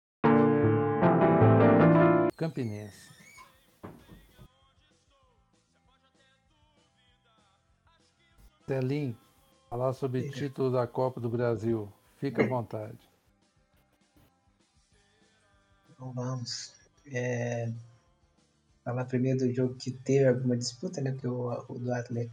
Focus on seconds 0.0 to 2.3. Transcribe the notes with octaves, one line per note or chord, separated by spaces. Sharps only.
A#2 D3 A#3
A2
C3 E3 F3
E3 G3
A2 A3 C4
A#3 D4
E3 D4 F4
E4
D4 F4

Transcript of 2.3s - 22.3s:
Campinense. Celim, falar sobre o título da Copa do Brasil. Fica à vontade. Então vamos. É... Falar primeiro do jogo que teve alguma disputa, né? Porque o, o do Atlético